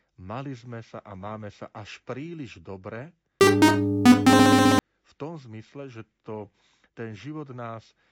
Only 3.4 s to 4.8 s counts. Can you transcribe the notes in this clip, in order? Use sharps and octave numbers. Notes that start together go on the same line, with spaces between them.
G#2 G3 D4 G4 G#4
D#4
B3
G#2 G3 C4 D4 G#4